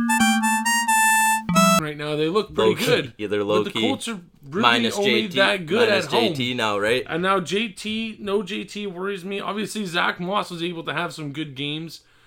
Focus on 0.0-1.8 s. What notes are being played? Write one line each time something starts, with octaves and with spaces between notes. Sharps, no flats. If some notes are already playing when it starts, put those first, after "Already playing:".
Already playing: A#3
A5
A3 G5
A5
A#5
A5
F3
G3 E5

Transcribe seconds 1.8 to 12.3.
right now. They look pretty Low-key. good. Yeah, they're But low the key. Colts are really Minus only JT. that good minus at home. JT now, right? And now JT, no JT worries me. Obviously, Zach Moss was able to have some good games